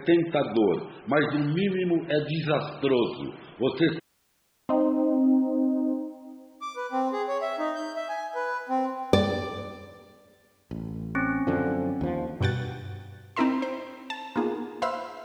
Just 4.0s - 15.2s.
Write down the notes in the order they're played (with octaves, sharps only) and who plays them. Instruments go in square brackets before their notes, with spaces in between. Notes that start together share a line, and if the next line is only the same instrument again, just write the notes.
[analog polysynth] C4 D#4
[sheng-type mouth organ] D6
B4
C4
G#4
C#5
E5
D#4
G6
E5
G#5
B4
C4
[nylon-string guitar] D5
[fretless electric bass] A1
[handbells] C4 C#4
[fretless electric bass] F#2 D3 F3
D#2 F3
[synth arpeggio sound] G2 B2 F#5 G5 A6
C4 D#4 E4 A#4 E5 C6
C5
A5
A#3 B3 D#4 F4 G#4
B4 C5 E5 F5 E6